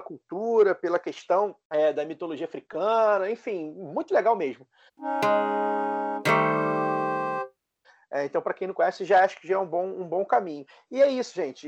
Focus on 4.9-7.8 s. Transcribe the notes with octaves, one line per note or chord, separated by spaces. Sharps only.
C#4 D#4
G#3
D#3 G3 A3 G4 C5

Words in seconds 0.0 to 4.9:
cultura, pela questão é, da mitologia africana, enfim, muito legal mesmo.